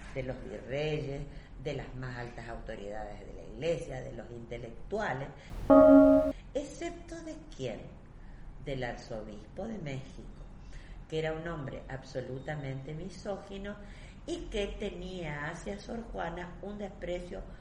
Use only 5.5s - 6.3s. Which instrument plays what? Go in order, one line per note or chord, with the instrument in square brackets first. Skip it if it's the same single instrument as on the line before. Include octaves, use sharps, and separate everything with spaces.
[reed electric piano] C#4 D#5